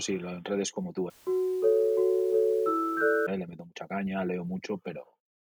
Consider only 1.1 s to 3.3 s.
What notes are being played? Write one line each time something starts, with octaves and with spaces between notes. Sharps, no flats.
F#4
A4 C#5
F#4
A4 C#5
E4 E6
G6
A4 D5 F#6